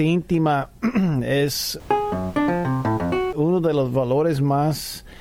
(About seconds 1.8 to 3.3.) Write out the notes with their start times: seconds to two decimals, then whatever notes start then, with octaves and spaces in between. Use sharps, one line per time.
1.91 G#4
2.12 F#2
2.36 D4
2.48 F3
2.65 C3
2.85 A2
3.00 F2
3.12 F#4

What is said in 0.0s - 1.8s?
íntima es